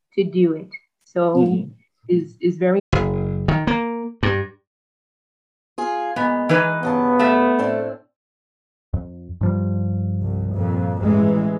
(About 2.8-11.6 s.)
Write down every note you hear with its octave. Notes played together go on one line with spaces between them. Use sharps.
F#1
D#3
A#3
G2
F4 G#4
A#2 G#3 B3
E3 D#4 B4
G2 C#3 B3 A5
A3 E5
A2 C4 D4
F2
G2 F3 G3
C2
F2 A#2
A1 E3 G#3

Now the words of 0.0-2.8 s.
to do it. So mm-hmm. is is very